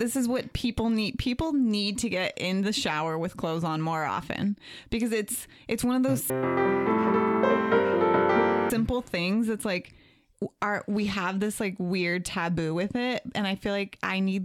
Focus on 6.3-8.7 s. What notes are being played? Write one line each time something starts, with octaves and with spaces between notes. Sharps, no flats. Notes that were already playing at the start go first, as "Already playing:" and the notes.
Already playing: C3 C4
F2
G4
G3
A2 A4
G3
A4
A2
C5
C4
G2 A#4
F3
A4
G2
G4
A#3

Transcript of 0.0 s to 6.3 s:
This is what people need. People need to get in the shower with clothes on more often because it's it's one of those mm-hmm.